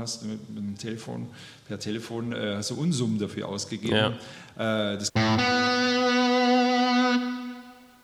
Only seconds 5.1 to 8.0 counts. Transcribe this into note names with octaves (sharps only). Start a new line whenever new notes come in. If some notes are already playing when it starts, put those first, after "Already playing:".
A2
B3